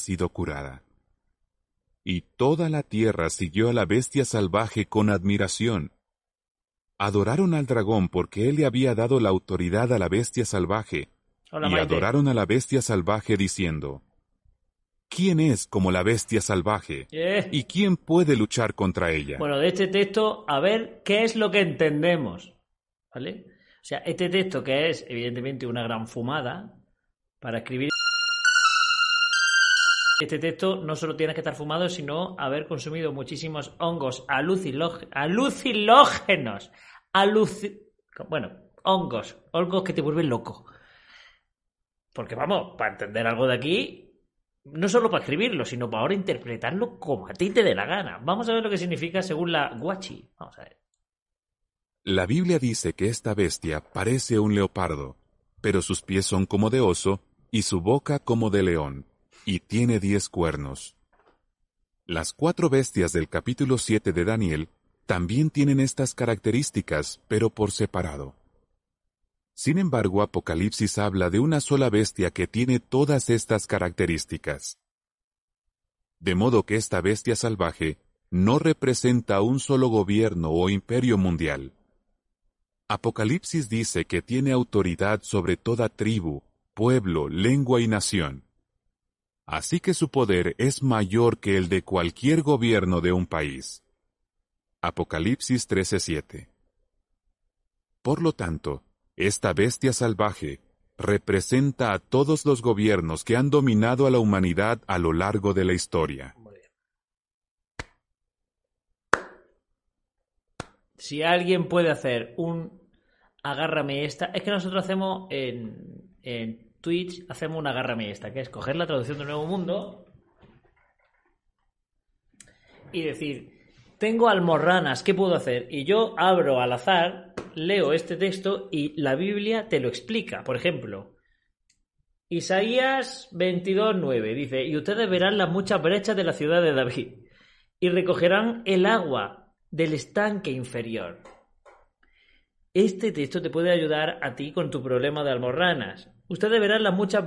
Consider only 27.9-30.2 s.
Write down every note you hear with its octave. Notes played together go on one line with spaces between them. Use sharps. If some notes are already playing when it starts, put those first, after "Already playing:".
Already playing: F6
F#6
F6
E6
F6
G6
G6
F#6
F6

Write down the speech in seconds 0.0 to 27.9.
sido curada. Y toda la tierra siguió a la bestia salvaje con admiración. Adoraron al dragón porque él le había dado la autoridad a la bestia salvaje, Hola, y Maite. adoraron a la bestia salvaje diciendo, ¿Quién es como la bestia salvaje? Eh. ¿Y quién puede luchar contra ella? Bueno, de este texto, a ver qué es lo que entendemos. ¿Vale? O sea, este texto que es evidentemente una gran fumada, para escribir